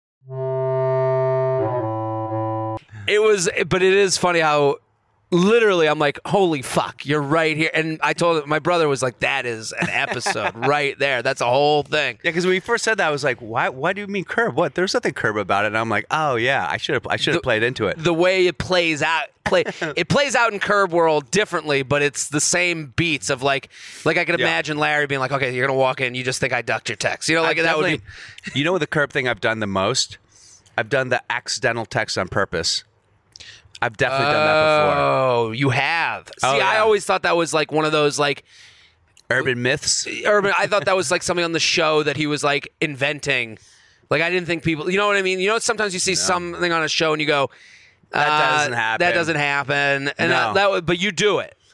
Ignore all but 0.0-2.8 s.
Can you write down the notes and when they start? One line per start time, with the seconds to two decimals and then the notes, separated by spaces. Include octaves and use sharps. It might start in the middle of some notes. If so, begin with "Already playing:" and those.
0.24 C3
1.59 A2
1.68 B2
1.78 A2
2.27 A2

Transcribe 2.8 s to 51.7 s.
It was, but it is funny how literally I'm like, holy fuck, you're right here. And I told my brother was like, that is an episode right there. That's a whole thing. Yeah, because when you first said that, I was like, "Why? Why do you mean curb? What? There's nothing curb about it." And I'm like, "Oh yeah, I should have. I should have played into it." The way it plays out, play it plays out in Curb World differently, but it's the same beats of like, like I could Yeah. imagine Larry being like, okay, you're gonna walk in, you just think I ducked your text, you know, like I've that would be. You know what the curb thing I've done the most? I've done the accidental text on purpose. I've definitely done that before. Oh, you have. See, Oh, I yeah. always thought that was like one of those like Urban myths. urban. I thought that was like something on the show that he was like inventing. Like I didn't think people. You know what I mean? You know, sometimes you see something on a show and you go, That uh, doesn't happen. That doesn't happen. And No. that, that would- but you do it.